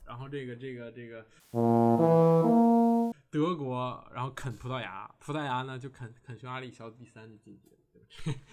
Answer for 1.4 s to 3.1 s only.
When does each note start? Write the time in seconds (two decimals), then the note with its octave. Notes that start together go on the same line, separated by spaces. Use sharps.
1.55 A#2
1.99 E3
2.44 A#3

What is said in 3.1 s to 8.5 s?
德国，然后啃葡萄牙，葡萄牙呢就啃啃匈牙利，小组第三的晋级了，